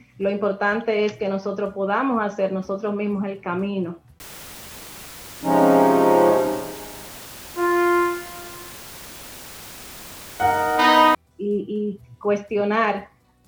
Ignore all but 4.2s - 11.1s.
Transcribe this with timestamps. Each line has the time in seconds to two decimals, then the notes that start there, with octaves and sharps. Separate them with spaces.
5.44 C3 F3 G#3 C#4 D#4
7.56 F4
10.40 D#4 A#4 F#5
10.78 B3 D#4 E4 B5